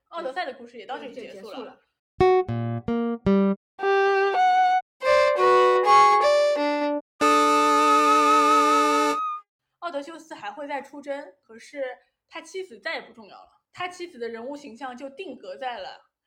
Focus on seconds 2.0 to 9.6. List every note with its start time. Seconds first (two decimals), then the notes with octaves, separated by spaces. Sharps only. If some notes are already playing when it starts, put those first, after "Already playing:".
2.21 F#4
2.49 A#2
2.88 A#3
3.26 G3
3.81 G4
4.37 F#5
5.03 C5 D5
5.38 F#4 B4
5.85 G#4 C#6
6.22 D5
6.58 D4
7.21 D4 A4 D#6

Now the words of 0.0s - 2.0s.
奥德赛的故事也到这里结束了。